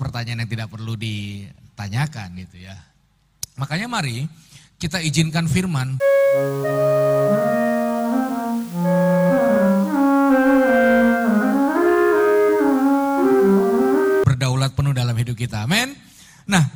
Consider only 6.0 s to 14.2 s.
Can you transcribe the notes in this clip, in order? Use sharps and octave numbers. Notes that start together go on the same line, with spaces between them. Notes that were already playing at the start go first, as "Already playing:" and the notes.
Already playing: C#5
C#3
C#3 D#5
G#3
A#3
C4
A#3
F3
C#5
C4
A#3
G#3
G3
D#4
C#4
C4 C5
C#4
C4
A#3
A#3
G#3
C4
C#4
D#4
F4 G#4
D#4
D#4
C#4
C4
C#4
F4
C4 G4
G3
A#3
A#3
C4
D#4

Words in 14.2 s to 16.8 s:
berdaulat penuh dalam hidup kita. Amin. Nah,